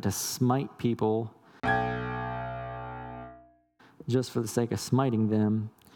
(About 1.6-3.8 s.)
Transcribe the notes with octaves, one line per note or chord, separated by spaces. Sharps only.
B1 G5 G#6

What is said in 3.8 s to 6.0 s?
just for the sake of smiting them.